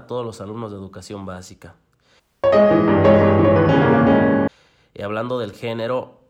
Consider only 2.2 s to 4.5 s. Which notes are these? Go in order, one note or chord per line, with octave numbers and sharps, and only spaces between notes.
C#5
G#3 D#5
E3
G2
G#3 C#5
G2
E3
C#5
D#2 B4
C#3 C#4
A#3
C#3
A#3
G#3 C#4